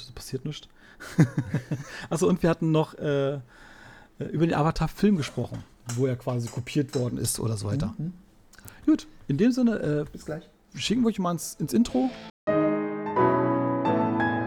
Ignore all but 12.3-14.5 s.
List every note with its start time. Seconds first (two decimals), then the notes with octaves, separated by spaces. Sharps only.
12.47 D#3 G#3 D#4 D#5
13.06 A5
13.16 B2 F#3 C#4 E4 B4 B5
13.85 A2 E3 B3 E4 A4 A5
14.20 G#5 G#6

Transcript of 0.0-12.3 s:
Das passiert nichts. Achso, und wir hatten noch äh, äh, über den Avatar-Film gesprochen, wo er quasi kopiert worden ist oder so weiter. Mhm. Gut, in dem Sinne, äh, Bis gleich. schicken wir euch mal ins, ins Intro.